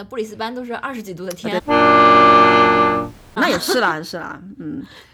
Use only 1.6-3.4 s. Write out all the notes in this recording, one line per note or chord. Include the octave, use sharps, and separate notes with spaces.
F#2 A#2 D4